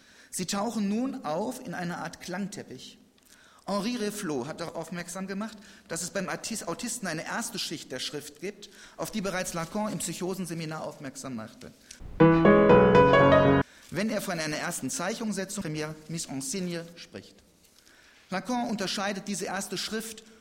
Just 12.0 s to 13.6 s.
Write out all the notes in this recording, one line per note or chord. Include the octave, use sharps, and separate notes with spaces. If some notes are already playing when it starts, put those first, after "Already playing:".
E3 B4
G#3 C#5
B1 B4
C#3 B4
C#5
F#1
D#5
C#3